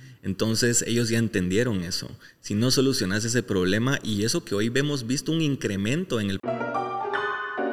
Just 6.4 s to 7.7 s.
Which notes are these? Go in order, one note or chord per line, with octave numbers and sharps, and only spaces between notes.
B2 A#3 E5
D4 A#4
F#4 G5 D6
G4 G#4 A5
C6 C#6 D#6 F#6 G6 A6
A#3 C#4 D4 F#4 G4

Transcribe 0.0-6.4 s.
Entonces ellos ya entendieron eso. Si no solucionas ese problema, y eso que hoy vemos visto un incremento en el